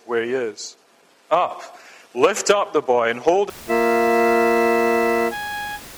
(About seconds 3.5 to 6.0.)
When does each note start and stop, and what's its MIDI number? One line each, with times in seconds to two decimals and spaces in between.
3.69 5.28 58
3.69 5.28 65
3.69 5.28 76
5.31 5.75 80